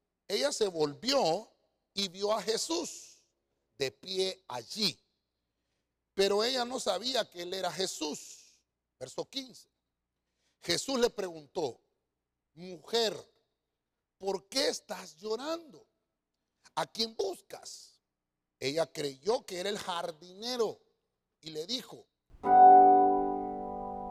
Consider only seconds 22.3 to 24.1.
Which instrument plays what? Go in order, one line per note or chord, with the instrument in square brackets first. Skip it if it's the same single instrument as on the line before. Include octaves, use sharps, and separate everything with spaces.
[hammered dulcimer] D3 G3 B3 F#5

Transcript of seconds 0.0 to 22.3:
ella se volvió y vio a Jesús de pie allí. Pero ella no sabía que él era Jesús. Verso 15. Jesús le preguntó, mujer, ¿por qué estás llorando? ¿A quién buscas? Ella creyó que era el jardinero y le dijo,